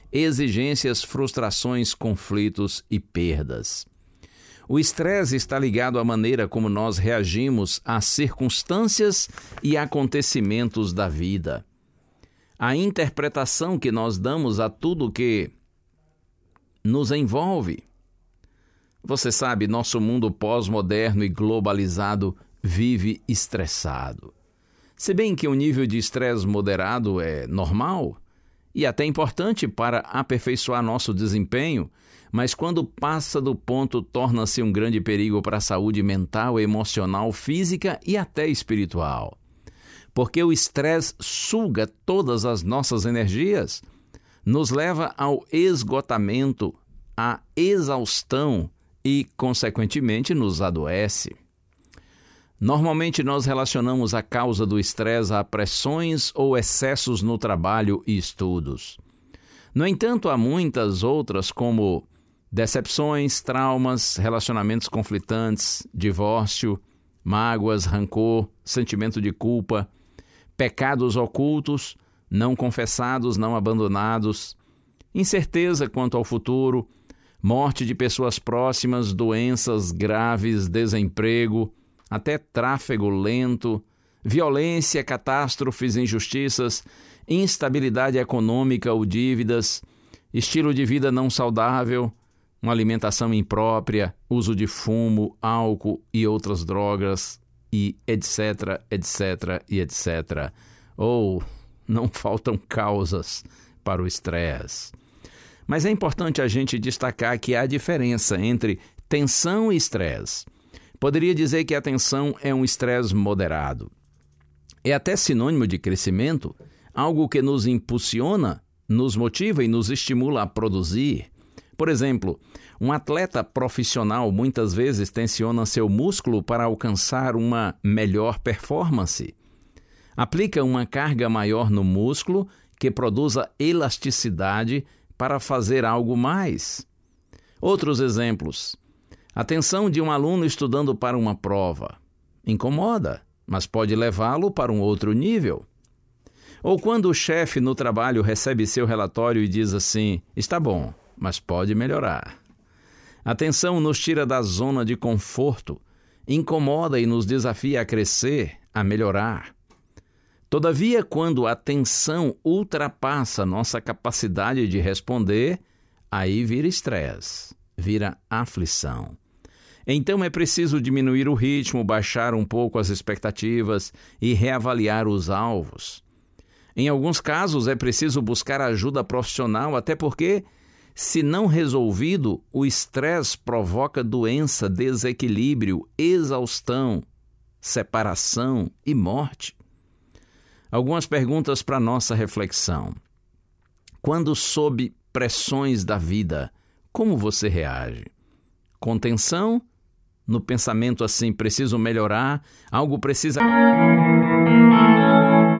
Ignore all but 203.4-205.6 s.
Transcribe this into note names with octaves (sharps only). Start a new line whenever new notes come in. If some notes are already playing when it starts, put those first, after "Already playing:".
Already playing: A#3 A#4
C#4
E3
E3
E3
A#3
E3 A3 A4
C#4
E3